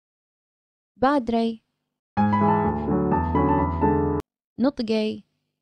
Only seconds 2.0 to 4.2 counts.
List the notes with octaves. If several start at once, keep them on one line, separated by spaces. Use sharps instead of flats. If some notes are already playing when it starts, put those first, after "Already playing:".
G#2 G#5
B5
E3 G#3
A5
D2
D3 F#3
E2 A5
D3 F#3 C#4 B5
A5
E2 B5
D3 G#3 A5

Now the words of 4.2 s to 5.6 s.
نطقي